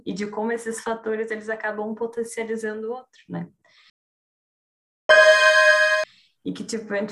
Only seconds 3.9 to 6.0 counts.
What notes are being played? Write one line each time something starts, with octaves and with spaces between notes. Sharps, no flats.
D#5 C6 G6 G#6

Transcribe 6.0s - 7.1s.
E que tipo a gente